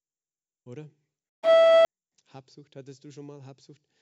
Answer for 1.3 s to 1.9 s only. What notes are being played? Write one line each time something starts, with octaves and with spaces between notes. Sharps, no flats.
E5